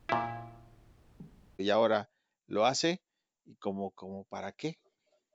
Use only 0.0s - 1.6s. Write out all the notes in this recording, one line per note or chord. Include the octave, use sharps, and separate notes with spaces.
A#2 E4